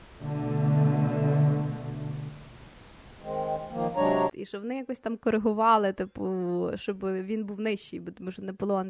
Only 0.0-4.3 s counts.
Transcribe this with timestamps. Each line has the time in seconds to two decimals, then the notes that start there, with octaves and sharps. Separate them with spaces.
0.18 B2 D3 A3
3.22 D#3 G#3 C4
3.71 D#3 F3 A#3
3.96 C3 F#3 G#3 D4 C#5 A#5